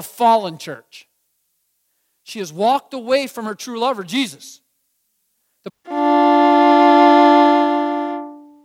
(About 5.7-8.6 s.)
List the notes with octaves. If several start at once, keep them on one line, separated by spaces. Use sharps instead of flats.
D4 F4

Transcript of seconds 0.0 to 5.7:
fallen church. She has walked away from her true lover, Jesus. The